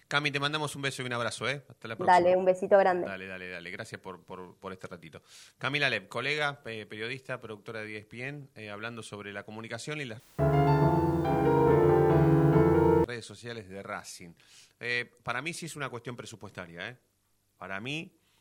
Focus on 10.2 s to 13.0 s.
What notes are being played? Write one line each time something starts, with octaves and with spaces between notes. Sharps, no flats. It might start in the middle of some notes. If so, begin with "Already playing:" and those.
D2 C#3 E3 E5
F5
A5
F2 E3
C#2 C#3 E3 G5
A#4
F2 D3 F3 A4
G4
D2 C#3 E3
F2 E3 A4
A#4